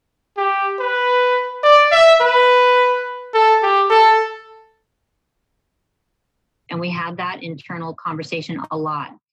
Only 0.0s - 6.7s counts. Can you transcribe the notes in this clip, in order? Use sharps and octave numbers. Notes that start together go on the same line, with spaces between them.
G4
B4
D5
E5
B4
A4
G4
A4